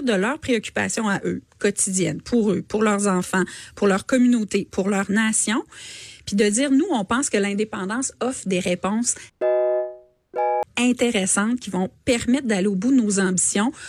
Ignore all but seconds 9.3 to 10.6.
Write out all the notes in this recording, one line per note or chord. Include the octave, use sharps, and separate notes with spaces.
F#4 B4 D#5 G#5
F#4 B4 D#5 G#5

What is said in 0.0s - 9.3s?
de leurs préoccupations à eux, pour eux, pour leurs enfants, pour leur communauté, pour leur nation. Puis de dire, nous, on pense que l'indépendance offre des réponses